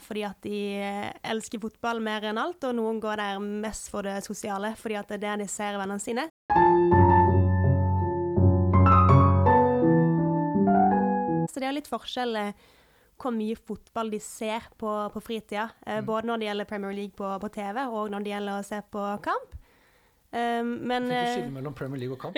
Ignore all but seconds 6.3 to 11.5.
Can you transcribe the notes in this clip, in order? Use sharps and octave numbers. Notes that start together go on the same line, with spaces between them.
G#5
F3 A5
F#2 A5
A#5
A5
F#2
C#3
F3
F#2
F#2 C6
E6
D#6
C#3 C#6
B3 A5
E3
D4
G3
F5
F#5
G5
B3 G#5
E3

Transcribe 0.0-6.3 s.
fordi at de eh, elsker fotball mer enn alt, og noen går der mest for det sosiale, fordi at det er det de ser i vennene sine.